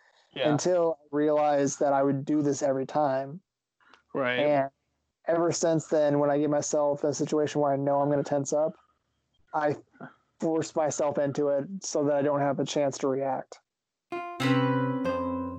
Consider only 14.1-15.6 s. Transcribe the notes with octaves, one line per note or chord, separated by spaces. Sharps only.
F4
C3 C4 C#4 B4
F2 C5